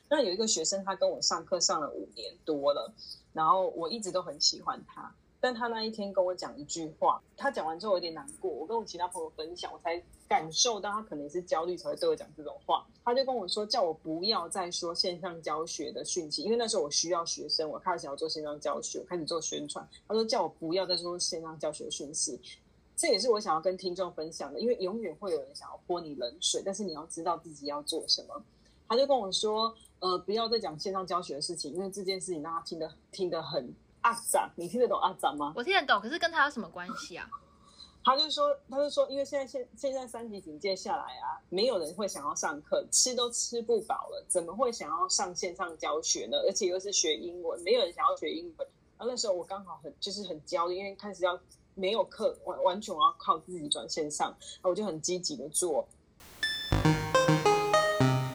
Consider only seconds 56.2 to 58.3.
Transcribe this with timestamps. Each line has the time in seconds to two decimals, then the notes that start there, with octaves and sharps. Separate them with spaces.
56.43 A6
56.71 G#1
56.85 D#3
57.15 C5
57.28 D#3
57.46 G#4
57.74 D#5
58.01 C3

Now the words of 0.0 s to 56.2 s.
那有一个学生他跟我上课上了五年多了，然后我一直都很喜欢他。但他那一天跟我讲一句话，他讲完之后有点难过。我跟我其他朋友分享，我才感受到他可能是焦虑才会对我讲这种话。他就跟我说，叫我不要再说线上教学的讯息，因为那时候我需要学生，我开始想要做线上教学，我开始做宣传。他说叫我不要再说线上教学的讯息，这也是我想要跟听众分享的，因为永远会有人想要泼你冷水，但是你要知道自己要做什么。他就跟我说，呃，不要再讲线上教学的事情，因为这件事情让他听得听得很。阿展，你听得懂阿展吗？我听得懂，可是跟他有什么关系啊？他就说，他就说，因为现在现现在三级警戒下来啊，没有人会想要上课，吃都吃不饱了，怎么会想要上线上教学呢？而且又是学英文，没有人想要学英文。然后那时候我刚好很就是很焦虑，因为开始要没有课，完完全我要靠自己转线上，我就很积极的做。